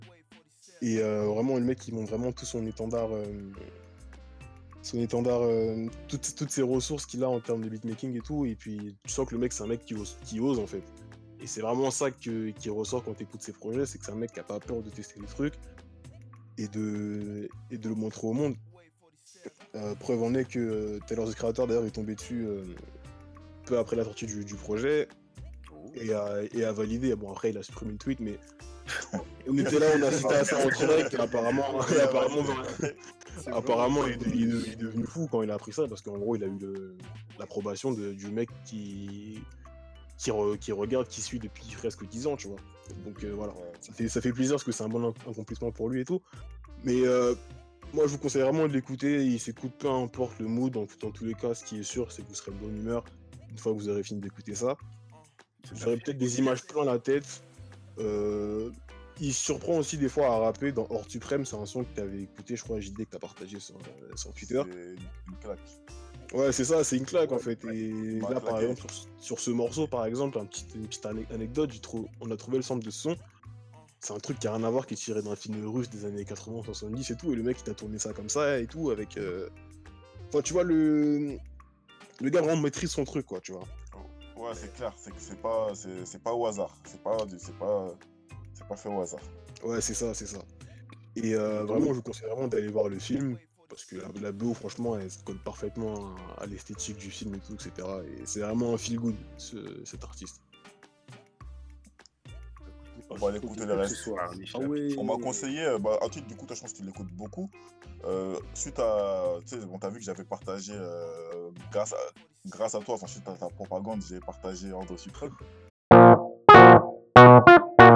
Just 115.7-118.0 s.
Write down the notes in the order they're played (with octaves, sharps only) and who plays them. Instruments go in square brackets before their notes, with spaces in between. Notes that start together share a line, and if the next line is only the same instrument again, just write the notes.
[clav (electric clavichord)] A#2 F3
G#4
A#2 F3 F#4
B2 F#4
F4
A#2 F#4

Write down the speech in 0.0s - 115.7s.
Et euh, vraiment, le mec il montre vraiment tout son étendard euh, son étendard, euh, toutes, toutes ses ressources qu'il a en termes de beatmaking et tout. Et puis tu sens que le mec, c'est un mec qui ose, qui ose en fait. Et c'est vraiment ça que- qui ressort quand tu écoutes ses projets, c'est que c'est un mec qui a pas peur de tester des trucs et de, et de le montrer au monde. Euh, preuve en est que euh, Taylor the Creator d'ailleurs est tombé dessus peu après la sortie du, du projet Oh. et a, et a validé. Bon après il a supprimé le tweet mais on était là, on a cité à ça en direct et apparemment, et apparemment, apparemment il, est- il est- il est devenu fou quand il a appris ça parce qu'en gros il a eu l'approbation du mec qui, qui, re- qui regarde, qui suit depuis presque 10 ans tu vois. Donc euh, voilà, ça fait, ça fait plaisir parce que c'est un bon accomplissement pour lui et tout. Mais euh, moi, je vous conseille vraiment de l'écouter. Il s'écoute peu importe le mood. Dans, dans tous les cas, ce qui est sûr, c'est que vous serez de bonne humeur une fois que vous aurez fini d'écouter ça. Vous aurez peut-être des images plein la tête. Euh, il surprend aussi des fois à rapper dans Hors Suprême. C'est un son que tu avais écouté, je crois, JD, que tu as partagé sur, euh, sur Twitter. C'est une claque. Ouais, c'est ça, c'est une claque en Ouais, fait. Et m'a là, par exemple, sur, sur ce morceau, par exemple, un petit- une petite ane- anecdote, on a trouvé le sample de ce son. C'est un truc qui a rien à voir, qui est tiré d'un film russe des années 80-70 et tout. Et le mec, il t'a tourné ça comme ça et tout, avec. euh, Enfin, tu vois, le. Le gars vraiment maîtrise son truc, quoi, tu vois. Ouais, c'est clair, c'est que c'est pas, c'est pas au hasard. C'est pas, c'est pas, c'est pas fait au hasard. Ouais, c'est ça, c'est ça. Et euh, vraiment, je vous conseille vraiment d'aller voir le film, parce que la, la BO, franchement, elle se colle parfaitement à, à l'esthétique du film et tout, etc. Et c'est vraiment un feel good, ce- cet artiste. On va aller écouter le reste. Ce soir. Arnie Ah. On m'a conseillé, euh, bah, truc du coup, toi, je pense que tu l'écoutes beaucoup. Euh, suite à, tu sais, bon, t'as vu que j'avais partagé, euh, grâce, à, grâce à toi, enfin, suite à ta propagande, j'ai partagé André Suprême.